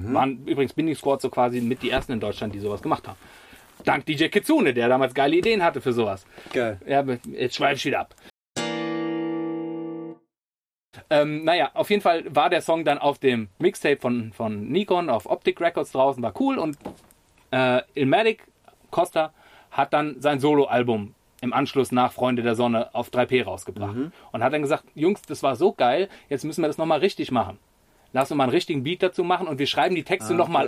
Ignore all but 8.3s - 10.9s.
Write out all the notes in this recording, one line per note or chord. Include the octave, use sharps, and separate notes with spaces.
E3 A#3 D4